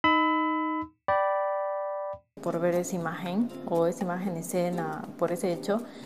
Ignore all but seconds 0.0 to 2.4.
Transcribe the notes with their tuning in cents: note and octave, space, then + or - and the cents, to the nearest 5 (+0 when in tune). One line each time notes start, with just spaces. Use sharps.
D#4 +0 B5 +25 E6 -25
D5 +0 G5 -20 B5 -5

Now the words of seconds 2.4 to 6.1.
por ver esa imagen o esa imagen escena por ese hecho,